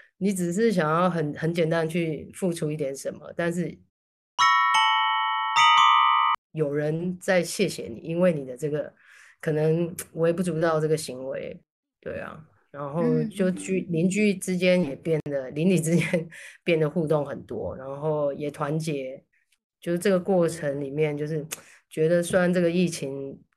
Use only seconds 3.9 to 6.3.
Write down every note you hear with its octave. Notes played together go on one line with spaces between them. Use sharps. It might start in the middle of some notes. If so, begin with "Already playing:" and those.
B5 C#6 E6 A#6 C#7
A5 C#7 F#7 G7
A#5 D#6 B6 C#7 D7 F#7
C6 D6